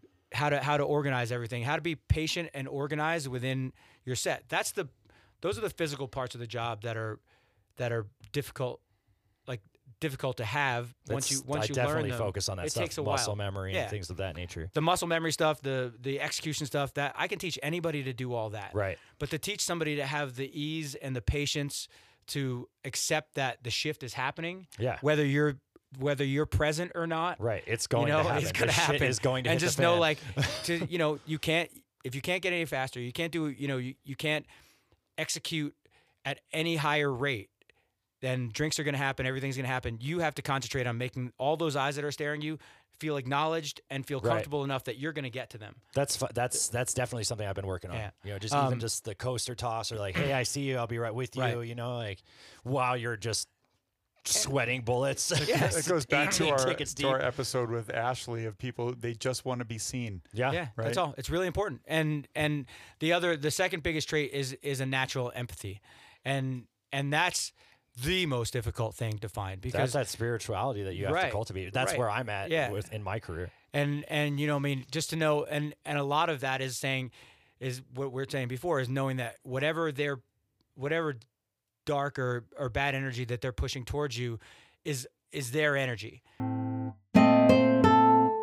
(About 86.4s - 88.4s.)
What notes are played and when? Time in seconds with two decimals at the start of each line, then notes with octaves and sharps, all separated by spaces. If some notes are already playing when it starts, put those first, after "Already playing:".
Already playing: A2 C4
87.14 A#2 A3 C4 D#5
87.49 C5
87.84 A4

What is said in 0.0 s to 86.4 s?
how to how to organize everything, how to be patient and organized within your set. That's the those are the physical parts of the job that are that are difficult like difficult to have once you once I you definitely learn them. focus on that it stuff, takes a muscle while. memory Yeah. and things of that nature. The muscle memory stuff, the the execution stuff, that I can teach anybody to do all that. Right. But to teach somebody to have the ease and the patience to accept that the shift is happening, Yeah. whether you're whether you're present or not, Right. It's going you know, to happen. it's going to happen. is going to and just know, like, to you know, you can't if you can't get any faster, you can't do, you know, you, you can't execute at any higher rate. Then drinks are going to happen. Everything's going to happen. You have to concentrate on making all those eyes that are staring you feel acknowledged and feel Right. comfortable enough that you're going to get to them. That's fu- that's that's definitely something I've been working on. Yeah. You know, just Um, even just the coaster toss or like, hey, I see you, I'll be right with you. Right. You know, like while you're just sweating bullets. It goes back to our, to our episode with Ashley of people they just want to be seen. Yeah. Yeah, Right. that's all. It's really important. And and the other the second biggest trait is is a natural empathy. And and that's the most difficult thing to find because That's that spirituality that you have Right, to cultivate. That's right. where I'm at Yeah. with, in my career. and and you know i mean just to know and and a lot of that is saying is what we're saying before is knowing that whatever they're whatever dark or or bad energy that they're pushing towards you is is their energy